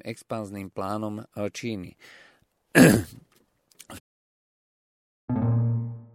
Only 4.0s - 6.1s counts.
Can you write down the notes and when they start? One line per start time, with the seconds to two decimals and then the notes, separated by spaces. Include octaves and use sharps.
5.29 B2
5.36 A2
5.42 A#2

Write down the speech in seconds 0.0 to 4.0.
expanzným plánom Číny. V